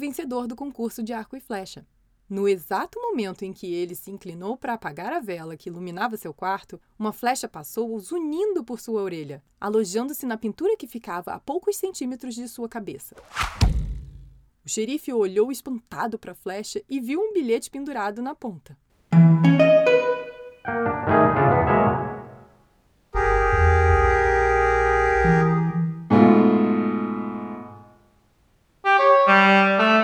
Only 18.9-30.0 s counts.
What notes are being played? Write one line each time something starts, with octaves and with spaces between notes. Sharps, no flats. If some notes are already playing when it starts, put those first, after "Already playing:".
E3
C#4
D#5
B4
A#3 F#5 G5
D4
D#3 G3 A3 D#4 G#4
C#3 D4 F4 A4 E5
E2 B3
B2 F#3 G#3 A#3 C#5 E5
G1 G4 G#4 A#4
E2
A#1
E3
G#2 B2 A3 F4
G4
C#5
G3
A3